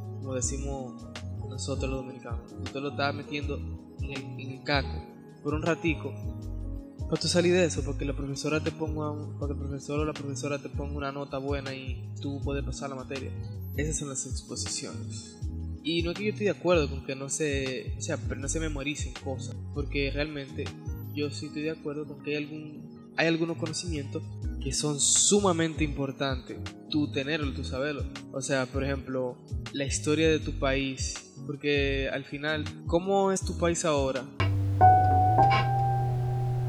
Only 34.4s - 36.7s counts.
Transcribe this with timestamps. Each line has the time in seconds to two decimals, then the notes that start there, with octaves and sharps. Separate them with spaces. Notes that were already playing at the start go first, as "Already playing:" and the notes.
Already playing: G2
34.81 F#5
35.10 F#2
35.20 G2
35.29 A2
35.38 B2 G5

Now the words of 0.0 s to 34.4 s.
como decimos nosotros los dominicanos. Tú te lo estás metiendo en el, en el caco por un ratico para tú salir de eso, porque la profesora te ponga porque el profesor o la profesora te ponga una nota buena y tú puedes pasar la materia. Esas son las exposiciones. Y no es que yo esté de acuerdo con que no se, o sea, no se memoricen cosas, porque realmente yo sí estoy de acuerdo con que hay algún hay algunos conocimientos que son sumamente importantes tú tenerlo, tú saberlo. O sea, por ejemplo, la historia de tu país, porque al final, ¿cómo es tu país ahora?